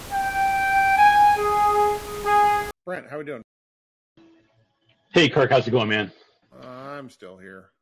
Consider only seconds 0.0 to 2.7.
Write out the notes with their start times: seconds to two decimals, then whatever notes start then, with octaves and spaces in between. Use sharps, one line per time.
0.12 G5
0.98 G#5
1.37 G#4
2.26 G#4